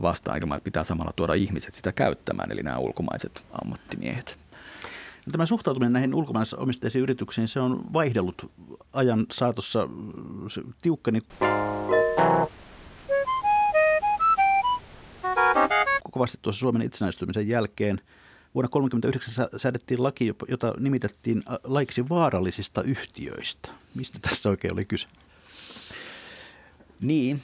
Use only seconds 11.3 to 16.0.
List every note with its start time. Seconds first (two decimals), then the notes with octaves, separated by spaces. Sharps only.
11.41 G#2 F#4 D5 F5
11.89 F#4 A#4 D#5
12.17 C3 E3 F#3
13.09 C#5
13.26 C6
13.43 G#5
13.74 D#5
14.02 G#5
14.19 E6
14.38 G5
14.63 B5
15.24 F#4
15.37 F#4 A#4 B4 G#5
15.55 C4 C#4 D#4 G4
15.70 G#4 D#5 F5 F#5
15.86 C#5